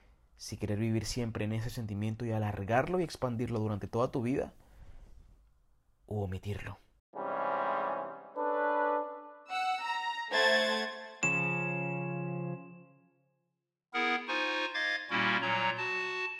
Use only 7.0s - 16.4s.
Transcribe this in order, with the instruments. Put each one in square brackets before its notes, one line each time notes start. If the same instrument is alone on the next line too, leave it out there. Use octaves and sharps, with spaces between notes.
[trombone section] G#2 C3 E3 G3 G#3 C#4
C#4 D4 A4 B4
[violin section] F#5 E6
A#5
A3 C5 F#5 G#6 A6
[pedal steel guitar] C#3 F3 C#4 [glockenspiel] E7
[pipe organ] B3 E4 G#4 A#4 F#5
D#4 F4 C5 G#5 C#6
D#5 F5 D6 G#6 A6
A#2 G3 A#3 C#4 E4 F#4
A#2 F#3 C#5 A#5
F#4 A5